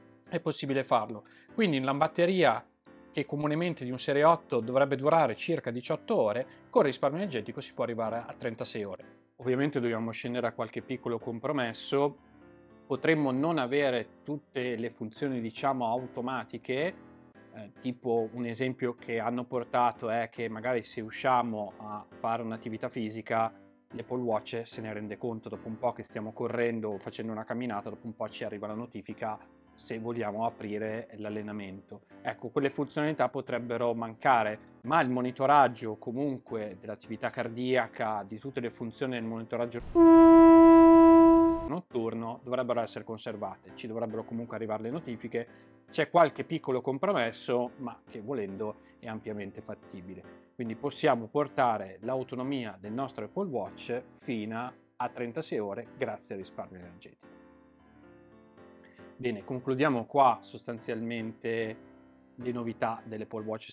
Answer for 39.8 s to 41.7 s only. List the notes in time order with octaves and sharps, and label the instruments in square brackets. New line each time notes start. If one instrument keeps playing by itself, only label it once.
[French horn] E4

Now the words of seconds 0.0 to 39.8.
è possibile farlo. Quindi la batteria che comunemente di un Serie 8 dovrebbe durare circa 18 ore, con risparmio energetico si può arrivare a 36 ore. ovviamente dobbiamo scendere a qualche piccolo compromesso, potremmo non avere tutte le funzioni diciamo automatiche, eh, tipo un esempio che hanno portato è che magari se usciamo a fare un'attività fisica l'Apple Watch se ne rende conto dopo un po' che stiamo correndo o facendo una camminata, dopo un po' ci arriva la notifica se vogliamo aprire l'allenamento. Ecco, quelle funzionalità potrebbero mancare, ma il monitoraggio comunque dell'attività cardiaca, di tutte le funzioni del monitoraggio